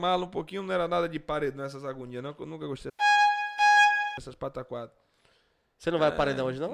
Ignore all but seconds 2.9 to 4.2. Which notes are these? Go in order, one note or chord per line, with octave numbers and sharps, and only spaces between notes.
G#5
G#5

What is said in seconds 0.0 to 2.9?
mala um pouquinho, não era nada de parede nessas agonias, não, que eu nunca gostei